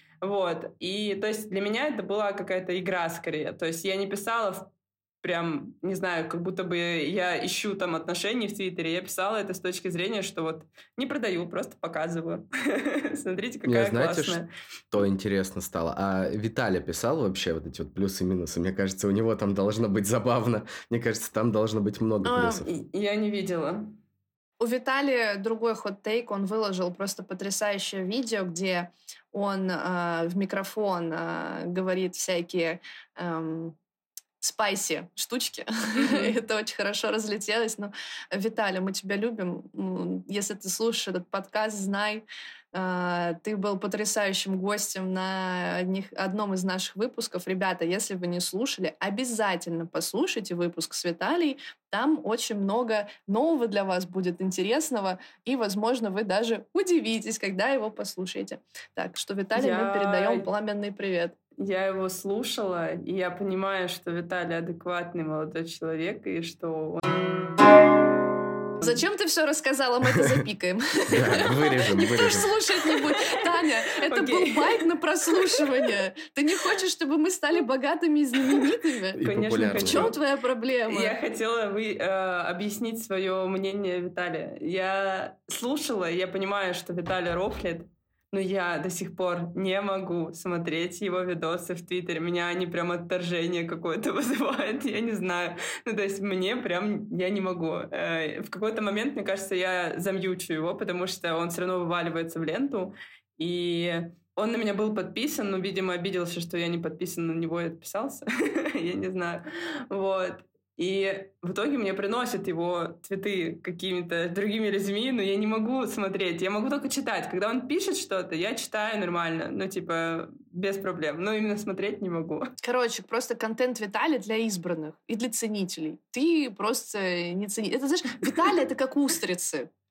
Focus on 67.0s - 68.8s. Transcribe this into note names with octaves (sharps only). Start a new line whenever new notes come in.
E3 F#3
C3 G#3 C4 D4 F#4 D#5